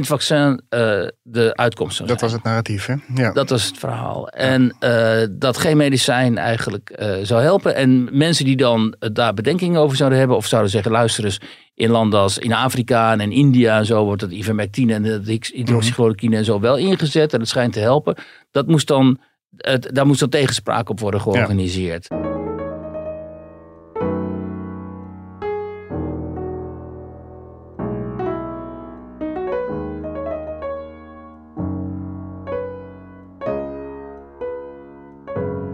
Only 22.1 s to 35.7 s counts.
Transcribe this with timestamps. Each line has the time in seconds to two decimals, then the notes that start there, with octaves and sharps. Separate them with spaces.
22.11 E2 D#3 A3 D#5
22.24 C#5
22.36 G#4
22.46 A4
22.58 C#5
22.71 D#5
22.83 D#5
22.94 D#5
23.06 D#5
23.96 A4
24.01 F#2 D#3 F#3 A3 B4
25.42 G#4
25.90 E1 E2 D#3
26.36 F#4
27.79 B1 A2 G#3
28.19 F#4
28.26 E4
29.21 D#4
29.36 F#4
29.47 C#5
29.52 B4
29.68 D#2 D#3 G#3
30.04 D#5
30.15 C#5
30.26 E5
30.31 D#5
30.47 D#5
30.62 C#5
31.57 F#1 F#2 D#3
32.47 C#5
32.52 B4
33.41 C#5
33.46 C#2 C#3 G#3 D#5
34.41 B4
35.27 C#5
35.36 G#1 F#2 C#3 B4